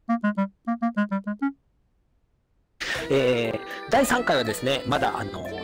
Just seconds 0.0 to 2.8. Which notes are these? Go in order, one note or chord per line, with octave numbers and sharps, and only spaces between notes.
A#3
G#3
G3
A#3
A#3
G#3
G3
G#3
C#4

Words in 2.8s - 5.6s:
えー 第3回はですね、まだあの、